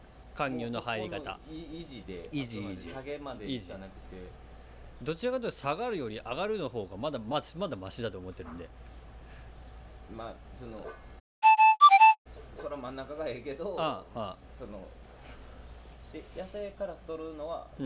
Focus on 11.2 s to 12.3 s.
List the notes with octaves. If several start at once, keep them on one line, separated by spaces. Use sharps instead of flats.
A5
A5
D6
G5
A5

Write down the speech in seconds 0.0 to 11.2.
貫入の入り方。維持で維持維持。下げまでいかなくてどちらかというと下がるより上がるの方がまだままだマシだと思ってるんで。まあその